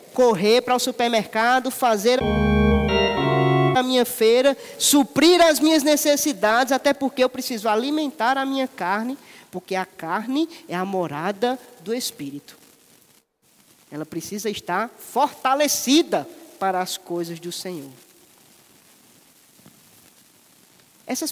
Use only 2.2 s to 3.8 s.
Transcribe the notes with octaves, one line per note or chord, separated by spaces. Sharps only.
D2 G#3 A#3 G5 C#6
G3 A#4 E5 F5 F6 A#6
C#3 F4 F#4 E5 C#6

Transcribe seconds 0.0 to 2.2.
correr para o supermercado, fazer